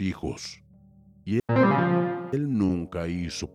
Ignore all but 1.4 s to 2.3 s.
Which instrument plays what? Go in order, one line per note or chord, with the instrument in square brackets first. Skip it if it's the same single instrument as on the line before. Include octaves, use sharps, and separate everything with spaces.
[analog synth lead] A#2
C4
G3
C#3
F3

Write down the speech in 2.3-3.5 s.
él nunca hizo